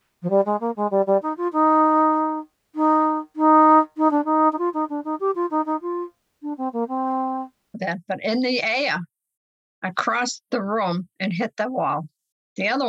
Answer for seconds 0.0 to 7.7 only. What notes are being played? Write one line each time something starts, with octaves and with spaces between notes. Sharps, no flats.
F3
G3
G#3
A#3
G#3
G3
G3
D#4
F4
D#4
D#4
D#4
D#4
D4
D#4
D#4
F4
D#4
D4
D#4
G4
F4
D#4
D#4
F4
D4
C4
A#3
C4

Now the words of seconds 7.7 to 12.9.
bed, but in the air across the room and hit the wall. The other